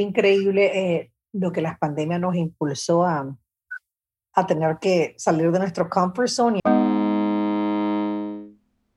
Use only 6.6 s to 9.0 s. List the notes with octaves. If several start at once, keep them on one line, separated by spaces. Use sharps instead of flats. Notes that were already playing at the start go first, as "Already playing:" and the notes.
G#2 G#3 B3